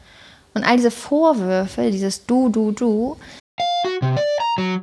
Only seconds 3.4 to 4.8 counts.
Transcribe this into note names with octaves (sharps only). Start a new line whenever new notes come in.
F5
F#4
C3
D5
A#5
F#3